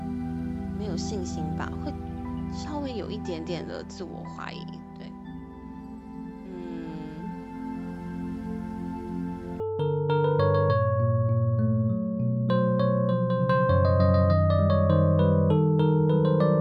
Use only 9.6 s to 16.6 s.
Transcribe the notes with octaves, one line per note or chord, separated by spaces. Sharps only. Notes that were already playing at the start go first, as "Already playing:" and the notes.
Already playing: G2 A4
D3 A#4
D3 A#4
B4
G2 C#5
C#5
A#2 C#5
A#2
A#2
A3
F#3
B2
F#3 C5
B2 C#5
F3 C5
C5
C#3
C5
F#2 C#5
D#5
F#2 D#5
D#5
D#3 D#5
D5
G3
C#5
D#3 C5
G3 B4
D#3 A4
D#3 A#4
F#3 B4
C5
F#3 D5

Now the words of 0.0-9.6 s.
没有信心吧，会稍微有一点点的自我怀疑。对，嗯，